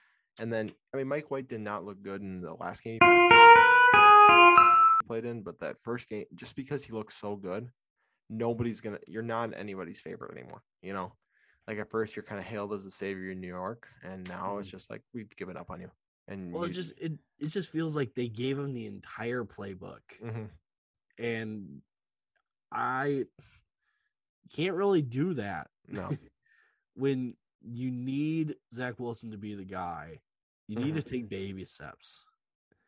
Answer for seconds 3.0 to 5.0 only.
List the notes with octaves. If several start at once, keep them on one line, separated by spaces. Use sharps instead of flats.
F4
A#4
B4
G#4
F4
E6